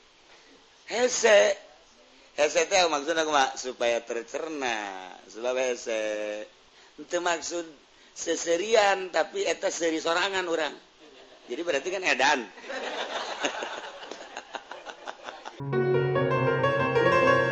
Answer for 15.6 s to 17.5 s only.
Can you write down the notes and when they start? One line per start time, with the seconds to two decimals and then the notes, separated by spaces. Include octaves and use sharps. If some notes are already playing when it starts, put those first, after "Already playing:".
Already playing: C#3
15.72 A#3 F#4
15.94 C#3 A#4
16.15 C3 C#5
16.31 C5
16.37 C3
16.47 A#4
16.58 C3 C#5
16.79 C3 C5
16.95 A#4
17.01 F3 C#5
17.12 C5
17.22 C3
17.27 C#5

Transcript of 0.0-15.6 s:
Hese maksud supaya tercerna. Untuk maksud seserian tapi eta seri sorangan orang jadi berarti kan edan.